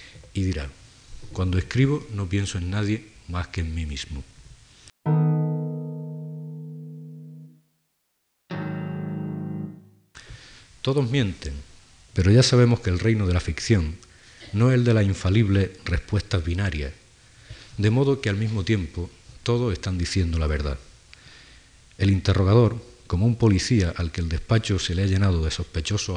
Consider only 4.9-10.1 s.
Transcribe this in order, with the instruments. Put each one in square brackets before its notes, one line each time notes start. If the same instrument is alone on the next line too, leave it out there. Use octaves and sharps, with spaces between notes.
[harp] D#3 B3 A4
[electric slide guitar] G#2 D#3 F#3